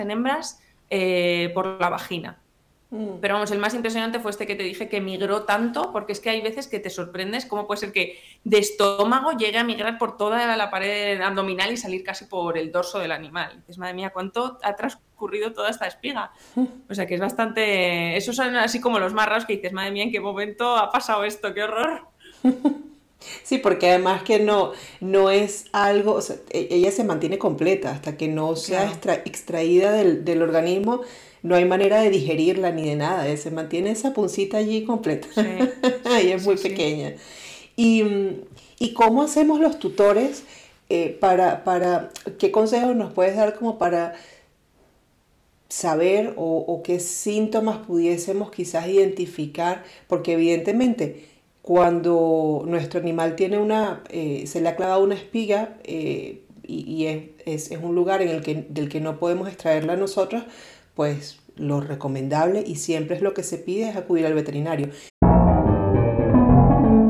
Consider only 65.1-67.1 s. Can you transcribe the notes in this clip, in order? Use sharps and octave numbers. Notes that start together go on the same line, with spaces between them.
A#1
D#2
G2
A#2
A2
B3
F1
C#4
A3